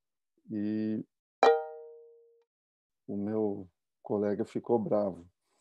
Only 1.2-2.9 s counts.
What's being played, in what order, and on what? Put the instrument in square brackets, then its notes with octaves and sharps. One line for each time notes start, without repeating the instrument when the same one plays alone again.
[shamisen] A#4 D#5 G5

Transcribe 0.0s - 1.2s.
e